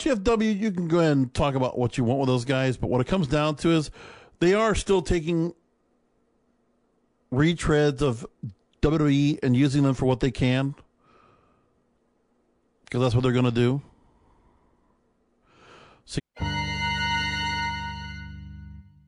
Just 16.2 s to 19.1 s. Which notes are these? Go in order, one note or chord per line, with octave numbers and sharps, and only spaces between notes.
D2 G2 D3 A#5 F#6 C7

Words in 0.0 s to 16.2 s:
GFW, you can go ahead and talk about what you want with those guys, but what it comes down to is they are still taking retreads of WWE and using them for what they can. Because that's what they're going to do. So